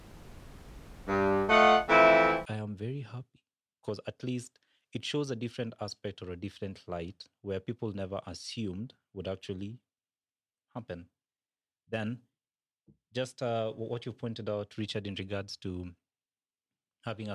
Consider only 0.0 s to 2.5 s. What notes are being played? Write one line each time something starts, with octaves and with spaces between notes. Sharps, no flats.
G2
A3 F4 D#5 F#5
F2 E3 A3 C4 E4 E5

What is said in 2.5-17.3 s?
I am very happy because at least it shows a different aspect or a different light where people never assumed would actually happen. Then, just uh, what you pointed out, Richard, in regards to having a